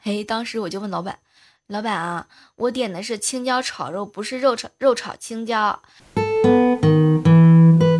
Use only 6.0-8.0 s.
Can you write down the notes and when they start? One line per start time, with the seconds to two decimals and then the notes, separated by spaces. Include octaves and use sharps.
6.17 A4
6.44 B3
6.83 D#3
7.25 E3
7.81 B4